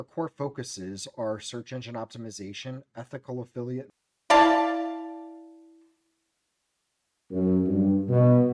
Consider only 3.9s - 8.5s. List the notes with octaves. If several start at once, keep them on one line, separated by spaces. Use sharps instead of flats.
E4 D5 F5 A5
F#2
G2
B2